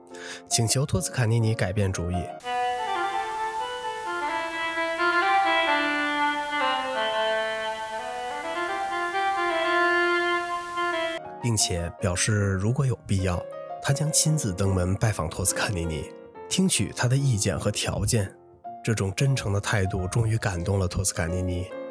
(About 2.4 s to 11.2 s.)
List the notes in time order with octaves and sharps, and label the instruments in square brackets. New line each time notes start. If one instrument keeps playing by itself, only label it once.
[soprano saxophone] B3
A4
G4
F4
G4
A4
A4
B4
A4
F4
D4
E4
E4
E4
F4
F4
G4
E4
D4
D4
C4
A3
A3
A3
B3
D4
E4
F4
G4
F4
G4
F4
E4
F4
F4
E4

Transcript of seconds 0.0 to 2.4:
请求托斯卡尼尼改变主意，